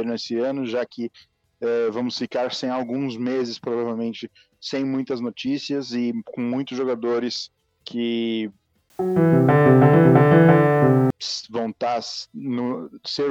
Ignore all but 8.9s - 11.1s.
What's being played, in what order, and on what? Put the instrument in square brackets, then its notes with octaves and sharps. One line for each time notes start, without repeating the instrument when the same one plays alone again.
[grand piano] F#3
E3
C3
D3
C3
D3
E3
C3
D3
E3
D3
C3